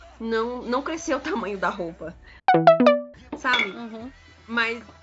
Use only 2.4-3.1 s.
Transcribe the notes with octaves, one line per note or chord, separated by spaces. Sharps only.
F#5
E3
E5
B3
D5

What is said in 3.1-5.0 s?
sabe? Uhum. Mas